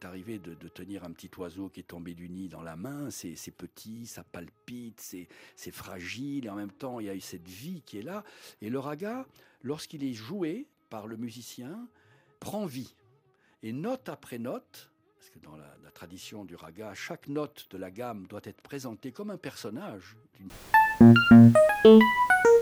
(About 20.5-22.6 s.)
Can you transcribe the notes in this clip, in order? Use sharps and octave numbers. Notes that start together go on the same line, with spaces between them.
A5
A#2
F6
A#2
D#5
G#5
A3
B5
F#5
A#4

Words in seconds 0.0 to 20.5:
arrivé de, tenir un petit oiseau qui est tombé du nid dans la main, c'est petit, ça palpite, c'est fragile, et en même temps, il y a eu cette vie qui est là. Et le raga, lorsqu'il est joué par le musicien, prend vie. Et note après note, parce que dans la, tradition du raga, chaque note de la gamme doit être présentée comme un personnage d'une